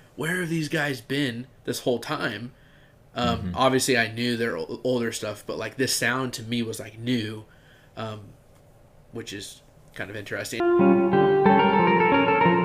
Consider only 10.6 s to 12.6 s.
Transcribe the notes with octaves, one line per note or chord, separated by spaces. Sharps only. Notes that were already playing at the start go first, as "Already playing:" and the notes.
Already playing: F4
G3 C#4
D3 G4
G3 C#4 A4
A#4
A4
F3
A#4
A4
C#4 A#4
A4
F3 A#4